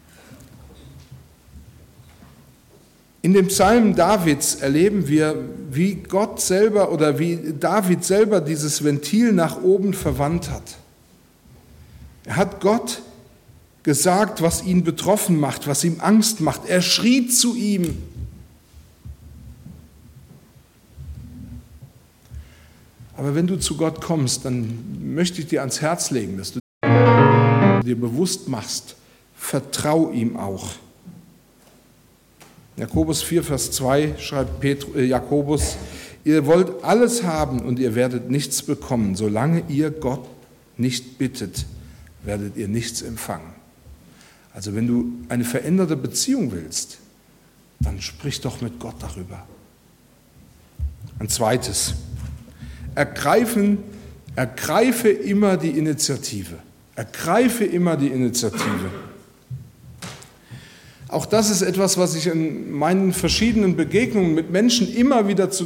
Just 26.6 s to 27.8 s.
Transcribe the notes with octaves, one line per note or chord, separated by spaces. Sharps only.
A#2 C#4
B3
A#3
C#3
A#2
G3